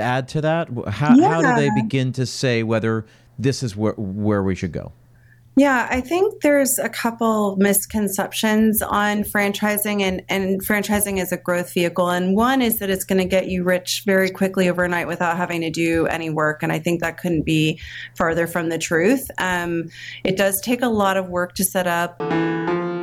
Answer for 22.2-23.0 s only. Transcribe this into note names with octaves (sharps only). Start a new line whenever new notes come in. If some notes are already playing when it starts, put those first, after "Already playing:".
Already playing: D3 E3
E3
F3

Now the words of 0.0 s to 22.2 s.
add to that? How yeah. how do they begin to say whether this is where where we should go? Yeah, I think there's a couple misconceptions on franchising and, and franchising as a growth vehicle. And one is that it's going to get you rich very quickly overnight without having to do any work. And I think that couldn't be farther from the truth. Um, it does take a lot of work to set up